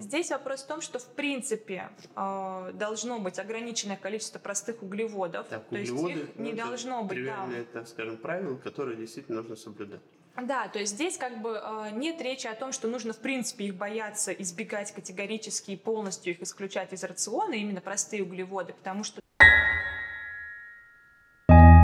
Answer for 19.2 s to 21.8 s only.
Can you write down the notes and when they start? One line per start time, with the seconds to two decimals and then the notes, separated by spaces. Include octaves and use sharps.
19.40 G#6 A#6 B6
21.49 E2 D#5 G#5